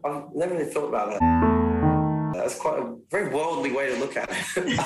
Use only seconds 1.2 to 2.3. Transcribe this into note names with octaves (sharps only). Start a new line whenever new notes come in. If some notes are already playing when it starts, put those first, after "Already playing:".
Already playing: E2 A5
A3
D#3